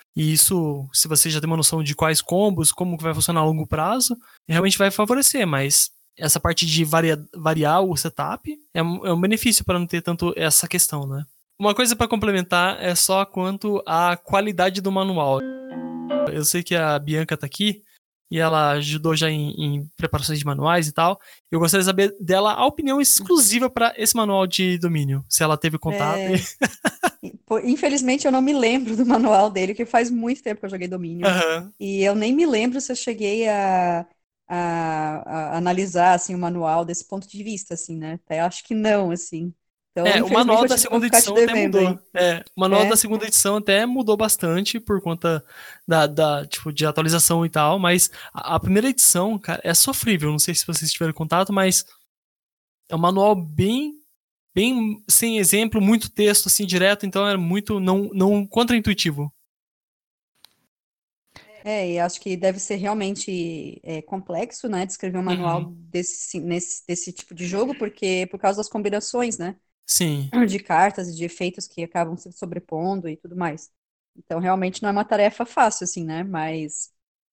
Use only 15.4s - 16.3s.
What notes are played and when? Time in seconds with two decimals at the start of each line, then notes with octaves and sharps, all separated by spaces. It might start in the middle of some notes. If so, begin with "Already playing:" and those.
Already playing: C4
15.71 E2
16.10 C4 D5